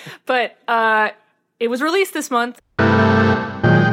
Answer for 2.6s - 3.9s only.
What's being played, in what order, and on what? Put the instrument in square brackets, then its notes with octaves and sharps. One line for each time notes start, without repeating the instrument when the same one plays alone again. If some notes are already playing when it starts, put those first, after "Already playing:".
[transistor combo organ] G2 C3 A3 [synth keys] E4 A#4 B4
[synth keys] A#2 D#3 F#3 [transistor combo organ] G#3 G5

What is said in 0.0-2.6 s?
but uh, it was released this month.